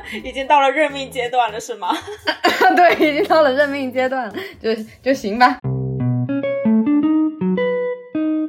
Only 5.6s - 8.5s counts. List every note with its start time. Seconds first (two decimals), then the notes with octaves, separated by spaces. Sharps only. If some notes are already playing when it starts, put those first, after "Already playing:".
5.64 C2
6.00 B2
6.29 C#4
6.43 C#5
6.65 A3
6.87 D4
7.03 D#4
7.41 F#3
7.57 B4
8.15 D#4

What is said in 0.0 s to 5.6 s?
已经到了任命阶段了，是吗？对，已经到了任命阶段，就就行吧。